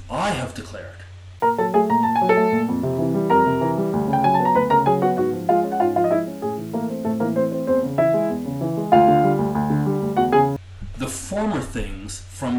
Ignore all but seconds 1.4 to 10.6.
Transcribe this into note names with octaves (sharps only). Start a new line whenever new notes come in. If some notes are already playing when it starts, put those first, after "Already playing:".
A#2 A#4 A#5
F#3 A4 A5
A3 G#4 G#5
A#2 A#5
A#2 A5
G#5
F#3
A4 A5
A3
A#2
F2
C3
E3
G3
F2 A#4 A#5
C3
E3
G3
D2
C#3
G5
F#3 G#5
A5
B3
A#5
D2 B4 B5
C#3 A#4 A#5
F#3 G#4 G#5
B3 F#4 F#5
G#2 F#4 F#5
F3
G#3 F4 F5
C#4
F#5
G#2 F4 F5
F3 F4 F5
D#5
G#3 E4 E5
C#4
A2 G#4
E3
A3 A#3 A#4
C4
A2 A3 A4
E3 A#3 A#4
A3 C4 C5
C4 C5
E2 C4 C5
C#3
E3 E4 E5
G#3
E2
C#3
E3
G#3
D2 F4 F5
D3
G3
D2
D2
D3
G3
D2
E2 F#4 F#5
C#3 G#4 G#5